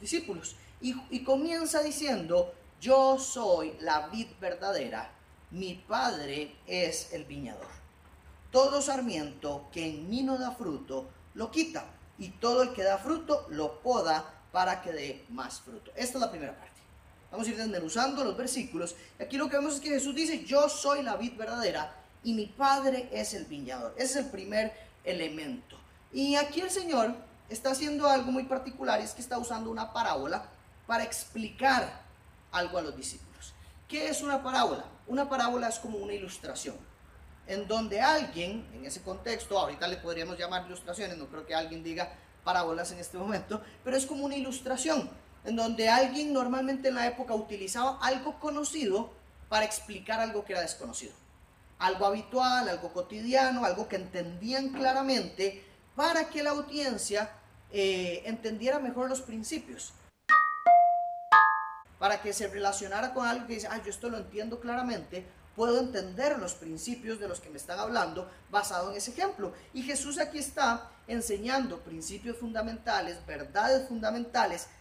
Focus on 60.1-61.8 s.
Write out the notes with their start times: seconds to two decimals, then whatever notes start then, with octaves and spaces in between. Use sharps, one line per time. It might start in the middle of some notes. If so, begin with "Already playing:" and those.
60.29 D6 D#6 A#6
60.66 F5
61.32 A5 C6 D6 D#6 G#6 A6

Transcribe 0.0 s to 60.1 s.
discípulos. Y, comienza diciendo, yo soy la vid verdadera, mi padre es el viñador. Todo sarmiento que en mí no da fruto, lo quita, y todo el que da fruto, lo poda para que dé más fruto. Esta es la primera parte. Vamos a ir desmenuzando los versículos. Aquí lo que vemos es que Jesús dice, yo soy la vid verdadera y mi padre es el viñador. Ese es el primer elemento. Y aquí el Señor está haciendo algo muy particular, es que está usando una parábola para explicar algo a los discípulos. ¿Qué es una parábola? Una parábola es como una ilustración, en donde alguien, en ese contexto, ahorita le podríamos llamar ilustraciones, no creo que alguien diga parábolas en este momento, pero es como una ilustración, en donde alguien normalmente en la época utilizaba algo conocido para explicar algo que era desconocido. Algo habitual, algo cotidiano, algo que entendían claramente para que la audiencia eh, entendiera mejor los principios